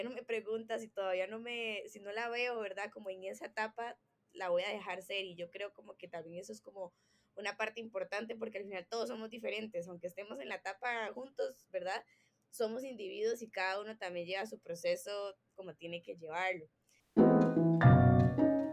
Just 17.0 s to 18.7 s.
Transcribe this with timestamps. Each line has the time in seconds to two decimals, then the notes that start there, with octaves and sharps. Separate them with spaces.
17.16 E3 G#3 A3 B3 C4 D#4
17.56 E3
17.81 F#1 B2 F5 D6 A6
18.38 C#4 D#4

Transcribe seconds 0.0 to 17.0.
no me pregunta, si todavía no me, si no la veo, ¿verdad? Como en esa etapa, la voy a dejar ser y yo creo como que también eso es como una parte importante porque al final todos somos diferentes, aunque estemos en la etapa juntos, ¿verdad? Somos individuos y cada uno también lleva su proceso como tiene que llevarlo.